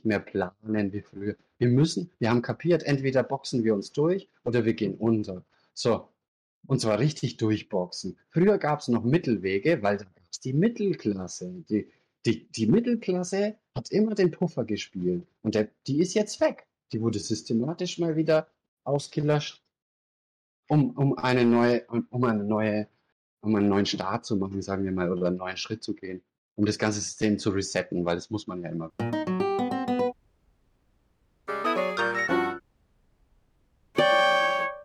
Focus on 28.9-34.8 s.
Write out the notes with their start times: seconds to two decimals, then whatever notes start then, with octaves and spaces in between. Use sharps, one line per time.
28.99 A#2
29.13 D#4
29.27 F#3
29.40 G4
29.59 B3
29.71 C4
29.88 B3
29.99 B4
31.47 C#3 G3 G#3
31.64 B3 E4 A4 D#6
31.76 F#3 G#4 C#5 D5
31.97 A#2 G3 A#5 C#6 D#6 F6 G6 A6
32.15 E6 A#6 C#7
32.29 G2 F3 C#4 F4 F#4 A5 C#6 F#6
33.98 C#5 D5 G5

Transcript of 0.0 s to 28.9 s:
mehr planen wie früher. Wir müssen, wir haben kapiert, entweder boxen wir uns durch oder wir gehen unter. So. Und zwar richtig durchboxen. Früher gab's noch Mittelwege, weil da gab's die Mittelklasse. Die, die, die Mittelklasse hat immer den Puffer gespielt. Und der, die ist jetzt weg. Die wurde systematisch mal wieder ausgelöscht, um, um eine neue, um eine neue, um einen neuen Start zu machen, sagen wir mal, oder einen neuen Schritt zu gehen, um das ganze System zu resetten, weil das muss man ja immer